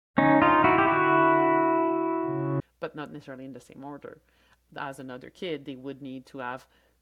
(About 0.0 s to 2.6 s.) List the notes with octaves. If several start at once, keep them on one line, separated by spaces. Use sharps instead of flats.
D3 C#4 D#4
D#4 F4
E4 F#4
G4
D3 E4 F#4
C#3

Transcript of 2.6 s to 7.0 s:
but not necessarily in the same order. As another kid, they would need to have